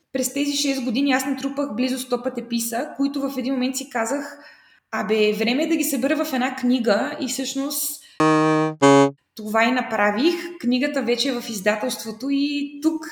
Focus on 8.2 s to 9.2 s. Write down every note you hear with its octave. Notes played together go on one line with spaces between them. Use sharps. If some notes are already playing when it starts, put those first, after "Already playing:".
Already playing: D#3
C#3